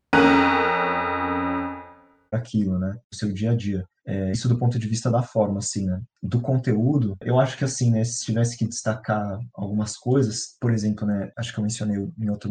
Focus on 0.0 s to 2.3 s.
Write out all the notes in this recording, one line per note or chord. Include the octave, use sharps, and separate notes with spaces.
F2 C#4 A#4 F#6 D#7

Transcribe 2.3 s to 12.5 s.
aquilo, né? No seu dia a dia. É, isso do ponto de vista da forma, assim, né? Do conteúdo, eu acho que, assim, né, se tivesse que destacar algumas coisas, por exemplo, né, acho que eu mencionei em outro